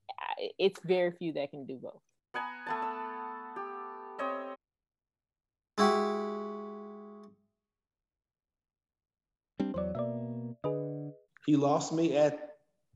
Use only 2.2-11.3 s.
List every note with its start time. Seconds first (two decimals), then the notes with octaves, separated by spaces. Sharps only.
2.34 B3 F#5 G#5 A#5
2.66 A3 B3 A5
2.82 E6
3.56 G4
4.19 C4 C#5 D#5 E5
5.78 G#3 E4 F#4 G4
9.60 G3 C4 D4
9.74 E2 F#3 C5 D5
9.95 B2 A#3 D5 E5
10.64 D3 G#4 B4 D#5